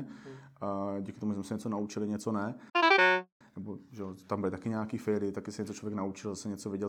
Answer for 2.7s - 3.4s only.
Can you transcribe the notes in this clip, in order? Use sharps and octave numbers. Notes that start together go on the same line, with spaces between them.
F4
E4
G4
F#3